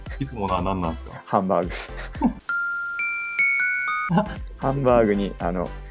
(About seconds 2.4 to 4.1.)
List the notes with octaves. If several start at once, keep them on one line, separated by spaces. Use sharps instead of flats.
F6
D7
C#7
F#6
D#6